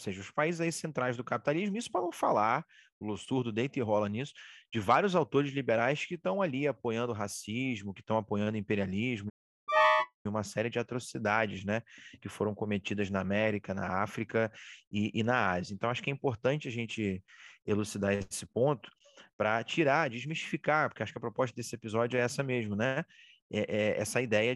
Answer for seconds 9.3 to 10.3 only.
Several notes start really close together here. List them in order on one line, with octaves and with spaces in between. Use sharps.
D6 D#5 A5 C#6 B5